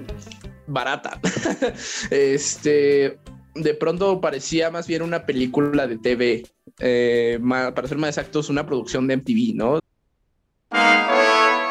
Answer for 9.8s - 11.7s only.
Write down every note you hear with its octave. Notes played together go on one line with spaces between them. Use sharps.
G#3 A#3 B3 D#4 F5
B3 E4 A4 C#5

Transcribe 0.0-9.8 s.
barata. este, de pronto parecía más bien una película de TV, eh, para ser más exactos, una producción de MTV, ¿no?